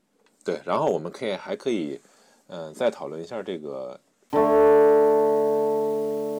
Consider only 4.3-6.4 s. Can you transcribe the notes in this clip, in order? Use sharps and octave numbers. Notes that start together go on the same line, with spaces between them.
D3 A3